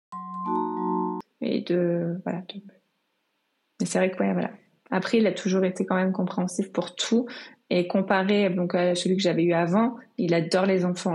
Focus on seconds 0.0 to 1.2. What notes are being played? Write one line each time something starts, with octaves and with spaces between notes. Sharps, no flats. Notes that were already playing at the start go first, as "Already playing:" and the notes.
F#3 C6
C6
A#3 D#4 F#4 A5
A#5
F#3